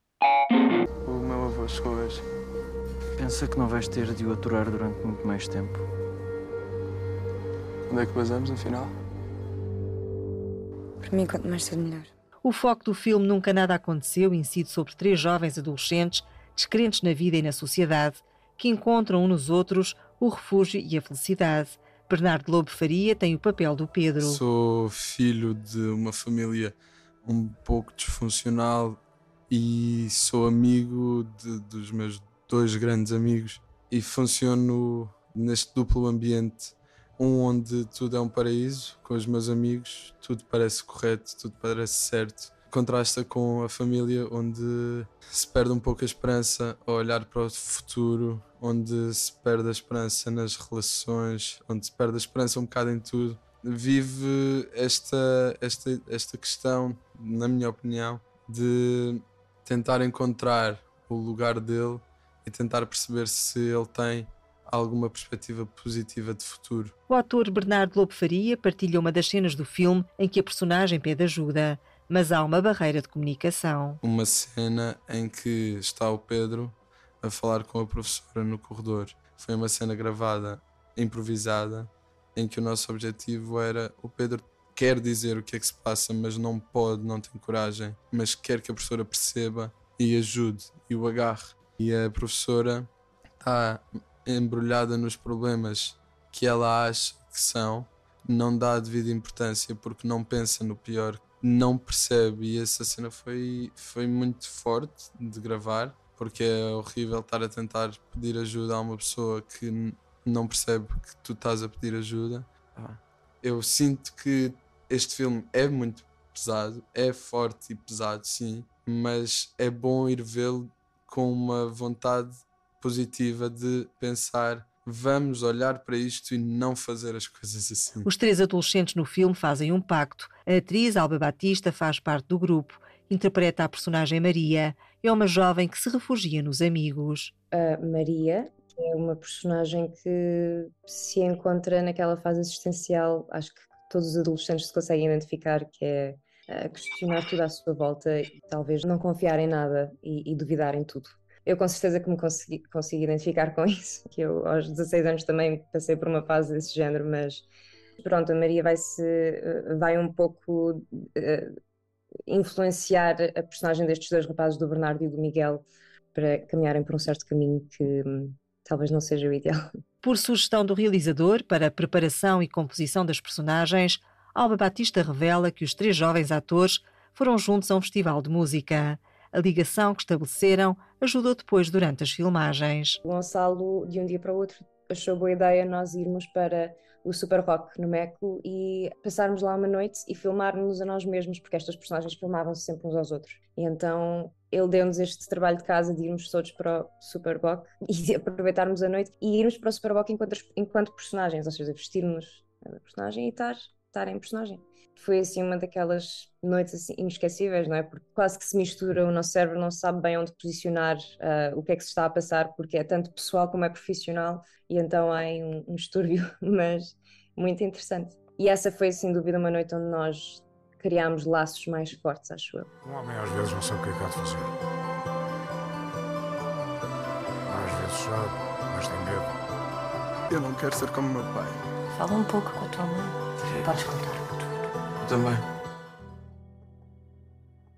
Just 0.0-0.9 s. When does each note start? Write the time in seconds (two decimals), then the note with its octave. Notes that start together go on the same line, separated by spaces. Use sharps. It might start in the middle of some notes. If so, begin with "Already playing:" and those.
0.22 F5 G#5
0.51 A#3 C4 G#4
0.69 B1 F2 B2 F4